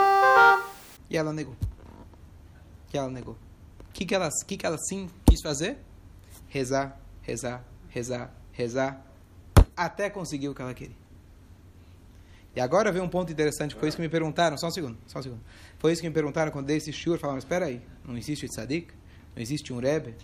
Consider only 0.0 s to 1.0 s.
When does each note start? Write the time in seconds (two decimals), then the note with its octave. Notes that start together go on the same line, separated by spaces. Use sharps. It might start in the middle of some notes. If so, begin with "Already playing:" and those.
Already playing: G4
0.22 C5
0.36 A#4